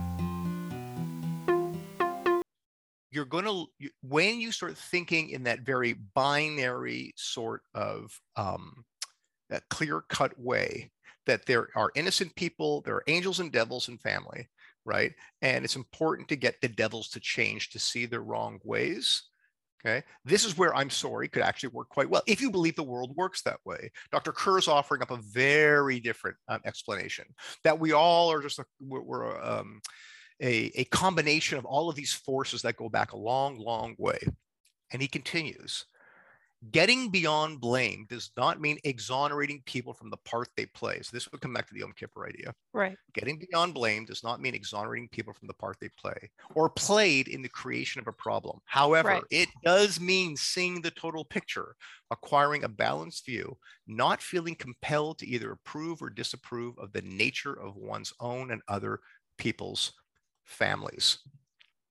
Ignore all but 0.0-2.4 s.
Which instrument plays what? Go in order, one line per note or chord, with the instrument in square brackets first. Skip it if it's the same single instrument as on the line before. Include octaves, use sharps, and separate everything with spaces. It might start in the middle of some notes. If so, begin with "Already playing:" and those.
Already playing: [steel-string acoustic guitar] F2
F3
D4
B2
E3
E3
[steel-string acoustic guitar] G3 [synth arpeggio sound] F4
[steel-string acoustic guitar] G3
[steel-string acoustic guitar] C4 [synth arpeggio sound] F4
[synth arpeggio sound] F4 [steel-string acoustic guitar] B4